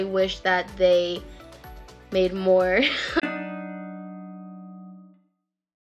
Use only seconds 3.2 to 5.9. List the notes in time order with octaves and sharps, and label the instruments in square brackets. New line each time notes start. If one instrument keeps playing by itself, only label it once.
[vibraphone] F#3 D#6 [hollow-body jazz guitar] D4 D#4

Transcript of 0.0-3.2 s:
wish that they made more